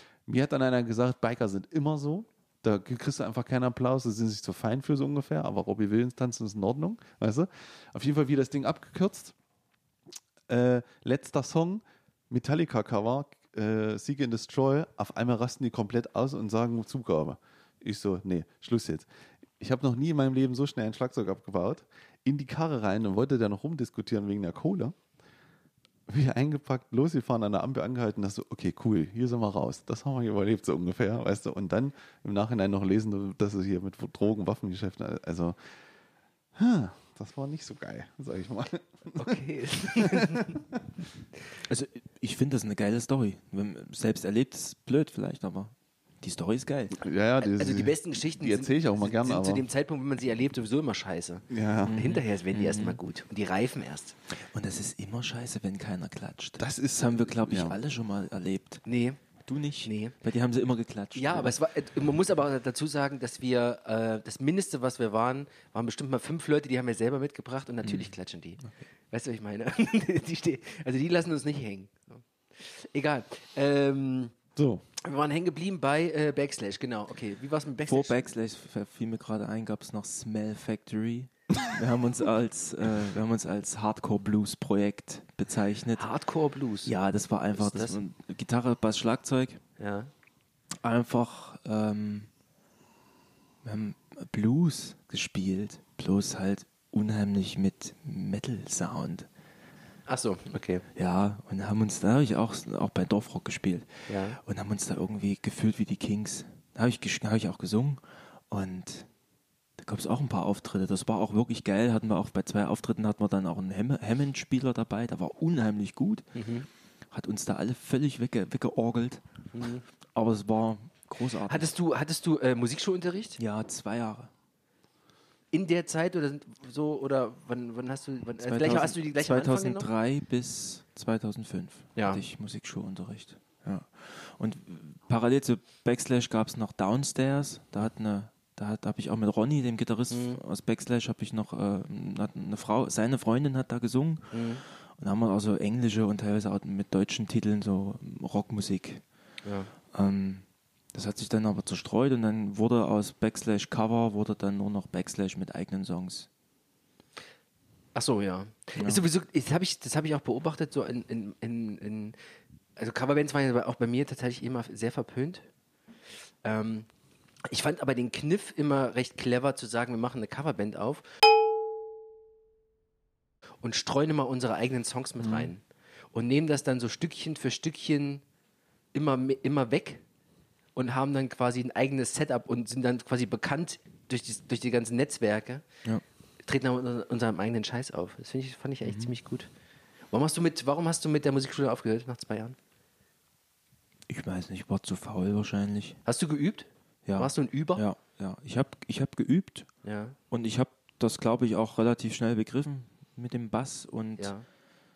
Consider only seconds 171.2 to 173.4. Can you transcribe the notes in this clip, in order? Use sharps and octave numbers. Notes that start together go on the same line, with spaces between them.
A4 G#5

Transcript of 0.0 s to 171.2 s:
Mir hat dann einer gesagt, Biker sind immer so, da kriegst du einfach keinen Applaus, da sind sie sich zu fein für so ungefähr, aber Robbie Williams tanzen ist in Ordnung, weißt du? Auf jeden Fall wie das Ding abgekürzt. Äh, letzter Song, Metallica-Cover, äh, Seek and Destroy, auf einmal rasten die komplett aus und sagen Zugabe. Ich so, nee, Schluss jetzt. Ich habe noch nie in meinem Leben so schnell ein Schlagzeug abgebaut, in die Karre rein und wollte da noch rumdiskutieren wegen der Kohle. Wir eingepackt, losgefahren, an der Ampel angehalten, dass so, okay, cool, hier sind wir raus. Das haben wir hier überlebt, so ungefähr, weißt du. Und dann im Nachhinein noch lesen, dass es hier mit Drogen, Waffengeschäften, also, das war nicht so geil, sag ich mal. Okay. Also ich finde das eine geile Story. Selbst erlebt ist blöd vielleicht, aber die Story ist geil. Ja, ja, also die besten Geschichten die erzähle ich auch mal sind, gerne, sind zu dem Zeitpunkt, wenn man sie erlebt, sowieso immer scheiße. Ja. Hinterher werden die erstmal gut. Und die reifen erst. Und es ist immer scheiße, wenn keiner klatscht. Das ist- das haben wir, glaube ich, ja. alle schon mal erlebt. Nee. Du nicht? Nee. Bei dir haben sie immer geklatscht. Ja, aber es war, äh, man muss aber dazu sagen, dass wir, äh, das Mindeste, was wir waren, waren bestimmt mal fünf Leute, die haben wir selber mitgebracht und natürlich klatschen die. Weißt du, was ich meine? die stehen, also die lassen uns nicht hängen. Egal. Ähm, So, wir waren hängen geblieben bei äh, Backslash, genau. Okay, wie war's mit Backslash? Vor Backslash fiel mir gerade ein, gab es noch Smell Factory. Wir haben uns als, äh, wir haben uns als Hardcore Blues Projekt bezeichnet. Hardcore Blues. Ja, das war einfach ist das? Gitarre, Bass, Schlagzeug. Ja. Einfach, ähm, wir haben Blues gespielt, bloß halt unheimlich mit Metal Sound. Ach so, okay. Ja, und haben uns, da habe ich auch, auch bei Dorfrock gespielt. Ja. Und haben uns da irgendwie gefühlt wie die Kings. Da habe ich, hab ich auch gesungen und da gab es auch ein paar Auftritte. Das war auch wirklich geil. Hatten wir auch bei zwei Auftritten hatten wir dann auch einen Hamm- Hammond-Spieler dabei. Der war unheimlich gut. Mhm. Hat uns da alle völlig wegge weggeorgelt. Aber es war großartig. Mhm. Hattest du, hattest du äh, Musikschulunterricht? ja, zwei Jahre. In der Zeit oder sind- so, oder wann, wann hast du, wann, äh, gleich, hast du die gleich am Anfang genommen? 2003 bis 2005 Ja. hatte ich Musikschulunterricht. Ja. Und parallel zu Backslash gab es noch Downstairs. Da hat eine, da hat, habe ich auch mit Ronny, dem Gitarrist Mhm. aus Backslash, habe ich noch äh, eine Frau, seine Freundin hat da gesungen. Mhm. Und da haben wir auch so englische und teilweise auch mit deutschen Titeln so Rockmusik. Ja. Ähm, das hat sich dann aber zerstreut und dann wurde aus Backslash Cover wurde dann nur noch Backslash mit eigenen Songs. Ach so, ja. Ist sowieso, das habe ich, das habe ich auch beobachtet, so in, in, in, in also Coverbands waren ja auch bei mir tatsächlich immer sehr verpönt. Ähm, ich fand aber den Kniff immer recht clever zu sagen, wir machen eine Coverband auf